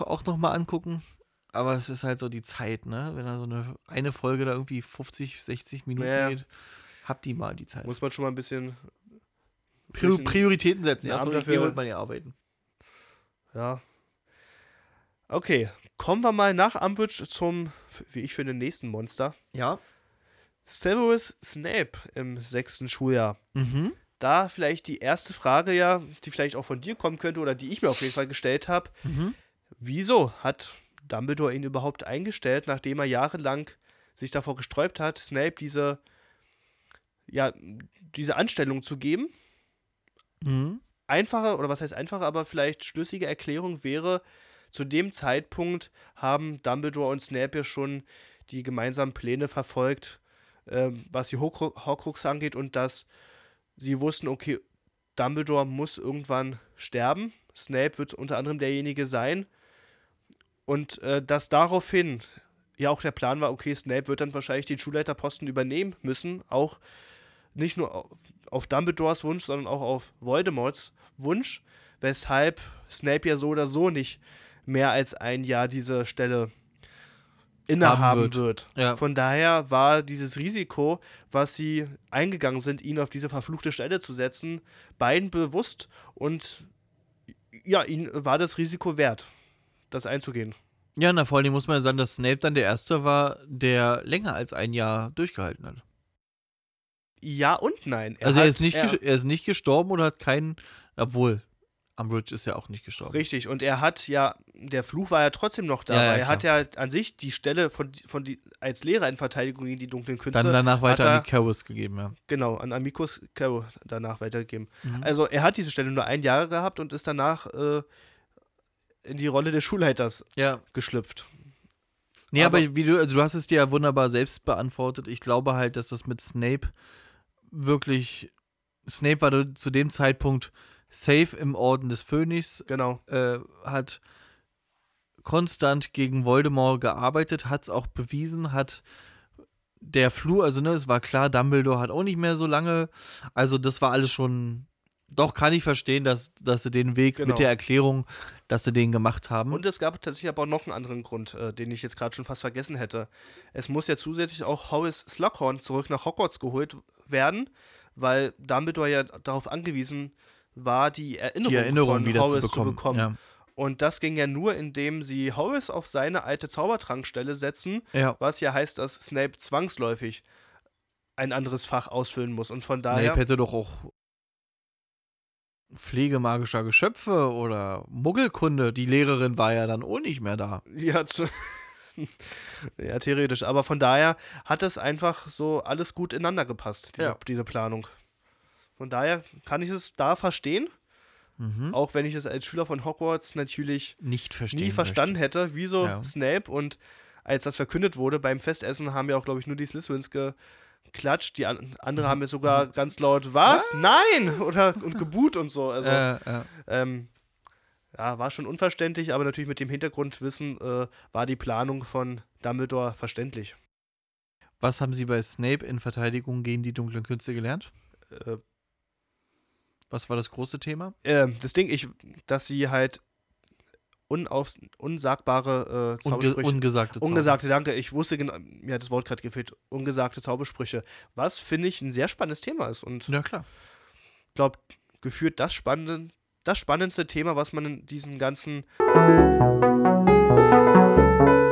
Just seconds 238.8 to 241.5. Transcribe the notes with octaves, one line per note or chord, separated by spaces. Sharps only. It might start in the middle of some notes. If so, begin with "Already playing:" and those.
Already playing: F#4 G#4 A4
B4
E3 A4
E4
C#2 F#4
B2
B3
F#3
C#2 G#4
B2
A4
B3
B4
F#3
C#2 A4
C#3
B4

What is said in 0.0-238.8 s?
auch nochmal angucken. Aber es ist halt so die Zeit, ne? Wenn da so eine, eine Folge da irgendwie 50, 60 Minuten Ja. geht, habt die mal die Zeit. Muss man schon mal ein bisschen bisschen Prioritäten setzen. Ja, so, dafür- mit mal hier arbeiten. Ja. Okay, kommen wir mal nach Umbridge zum, wie ich finde, nächsten Monster. Ja. Severus Snape im sechsten Schuljahr. Mhm. Da vielleicht die erste Frage ja, die vielleicht auch von dir kommen könnte oder die ich mir auf jeden Fall gestellt habe. Mhm. Wieso hat Dumbledore ihn überhaupt eingestellt, nachdem er jahrelang sich davor gesträubt hat, Snape diese, ja, diese Anstellung zu geben? Mhm. einfache, oder was heißt einfache, aber vielleicht schlüssige Erklärung wäre, zu dem Zeitpunkt haben Dumbledore und Snape ja schon die gemeinsamen Pläne verfolgt, ähm, was die Horcru- Horcrux angeht und dass sie wussten, okay, Dumbledore muss irgendwann sterben. Snape wird unter anderem derjenige sein. Und äh, dass daraufhin ja auch der Plan war, okay, Snape wird dann wahrscheinlich den Schulleiterposten übernehmen müssen, auch nicht nur auf, auf Dumbledores Wunsch, sondern auch auf Voldemorts Wunsch, weshalb Snape ja so oder so nicht mehr als ein Jahr diese Stelle innehaben Haben wird. wird. Ja. Von daher war dieses Risiko, was sie eingegangen sind, ihn auf diese verfluchte Stelle zu setzen, beiden bewusst und ja, ihn war das Risiko wert, das einzugehen. Ja, na vor allem muss man ja sagen, dass Snape dann der Erste war, der länger als ein Jahr durchgehalten hat. Ja und nein. Er also er ist, nicht er, er ist nicht gestorben oder hat keinen, obwohl Umbridge ist ja auch nicht gestorben. Richtig, und er hat ja, der Fluch war ja trotzdem noch da, ja, ja, er hat ja an sich die Stelle von, von die, als Lehrer in Verteidigung gegen die dunklen Künste. Dann danach weiter er, an die Carrows gegeben, ja. Genau, an Amicus Carrow danach weitergegeben. Mhm. Also er hat diese Stelle nur ein Jahr gehabt und ist danach äh, in die Rolle des Schulleiters ja. geschlüpft. Nee, aber, aber wie du, also du hast es dir ja wunderbar selbst beantwortet. Ich glaube halt, dass das mit Snape wirklich. Snape war zu dem Zeitpunkt safe im Orden des Phönix. Genau. Äh, hat konstant gegen Voldemort gearbeitet, hat es auch bewiesen, hat der Flur, also ne, es war klar, Dumbledore hat auch nicht mehr so lange. Also das war alles schon. Doch kann ich verstehen, dass, dass sie den Weg genau. mit der Erklärung, dass sie den gemacht haben. Und es gab tatsächlich aber auch noch einen anderen Grund, äh, den ich jetzt gerade schon fast vergessen hätte. Es muss ja zusätzlich auch Horace Slughorn zurück nach Hogwarts geholt werden, weil Dumbledore ja darauf angewiesen war, die Erinnerung, die Erinnerung von Horace zu, zu, bekommen. Ja. Und das ging ja nur, indem sie Horace auf seine alte Zaubertrankstelle setzen, ja. was ja heißt, dass Snape zwangsläufig ein anderes Fach ausfüllen muss. Und von daher. Snape hätte doch auch Pflege magischer Geschöpfe oder Muggelkunde. Die Lehrerin war ja dann auch nicht mehr da. Ja, ja, theoretisch. Aber von daher hat es einfach so alles gut ineinander gepasst, diese, ja. diese Planung. Von daher kann ich es da verstehen. Mhm. Auch wenn ich es als Schüler von Hogwarts natürlich nicht nie verstanden möchte. hätte, wieso ja. Snape und als das verkündet wurde beim Festessen, haben ja auch, glaube ich, nur die Slytherins geklatscht. Die an andere haben mir sogar ganz laut, was? was? Nein! Oder und geboot und so. Also, äh, äh. Ähm, ja, war schon unverständlich, aber natürlich mit dem Hintergrundwissen äh, war die Planung von Dumbledore verständlich. Was haben Sie bei Snape in Verteidigung gegen die dunklen Künste gelernt? Äh, was war das große Thema? Äh, das Ding, ich, dass sie halt unauf, unsagbare äh, Zaubersprüche. Unge ungesagte Zauber. Ungesagte, danke. Ich wusste genau, mir hat das Wort gerade gefehlt. Ungesagte Zaubersprüche. Was, finde ich, ein sehr spannendes Thema ist. Und ja, klar. Ich glaube, geführt das spannende, das spannendste Thema, was man in diesen ganzen